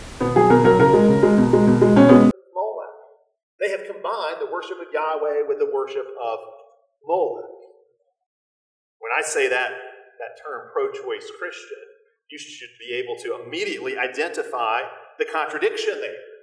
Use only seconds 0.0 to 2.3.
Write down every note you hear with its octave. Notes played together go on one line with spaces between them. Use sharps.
B2 B3
F#3 G#4
B2 A#4
F#3 A#4
C#3 A#4
G#3
C#3
G#3
B2
G#3
B2
G#3
B2 C#4
G#3 B3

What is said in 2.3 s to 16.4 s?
Moloch. They have combined the worship of Yahweh with the worship of Moloch. When I say that, that term pro choice Christian, you should be able to immediately identify the contradiction there.